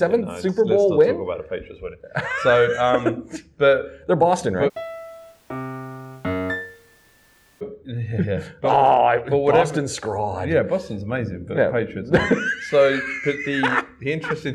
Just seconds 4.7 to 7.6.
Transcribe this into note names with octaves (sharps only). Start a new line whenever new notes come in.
E5
C3
F#2
A6